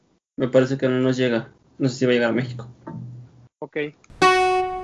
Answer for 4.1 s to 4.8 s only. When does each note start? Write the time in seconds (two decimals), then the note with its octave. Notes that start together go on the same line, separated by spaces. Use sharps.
4.22 F#4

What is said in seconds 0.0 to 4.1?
me parece que no nos llega. No sé si va a llegar a México. Ok.